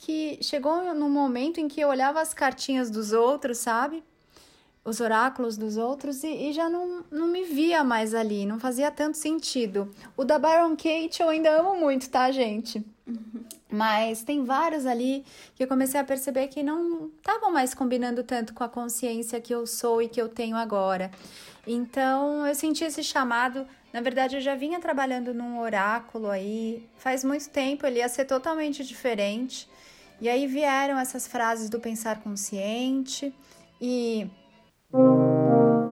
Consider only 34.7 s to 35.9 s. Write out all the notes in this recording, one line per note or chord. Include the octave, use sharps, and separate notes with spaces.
C3 D#3 C4
A#3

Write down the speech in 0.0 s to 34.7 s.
que chegou num momento em que eu olhava as cartinhas dos outros, sabe? Os oráculos dos outros e, e, já não, não me via mais ali, não fazia tanto sentido. O da Byron Kate eu ainda amo muito, tá, gente? Uhum. Mas tem vários ali que eu comecei a perceber que não estavam mais combinando tanto com a consciência que eu sou e que eu tenho agora. Então eu senti esse chamado. Na verdade, eu já vinha trabalhando num oráculo aí faz muito tempo, ele ia ser totalmente diferente. E aí vieram essas frases do pensar consciente e